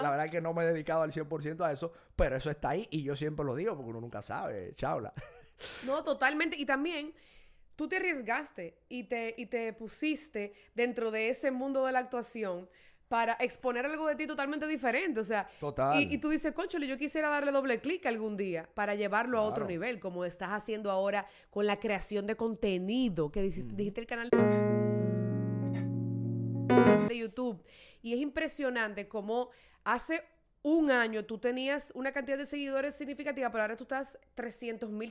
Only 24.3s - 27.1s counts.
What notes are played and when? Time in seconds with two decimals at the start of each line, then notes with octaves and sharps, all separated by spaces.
24.33 A#3
24.38 A#2 G#3
24.70 A#2
25.00 F#3
25.31 C#4
25.62 C#4
25.94 A#2
26.24 A#2
26.55 C#4
26.70 B3
26.77 A#3
26.86 E3 G#3